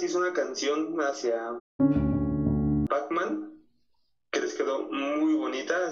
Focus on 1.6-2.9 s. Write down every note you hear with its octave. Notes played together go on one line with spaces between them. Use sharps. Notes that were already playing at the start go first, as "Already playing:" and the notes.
D3 C#4
D2
D2
D3
D2
D3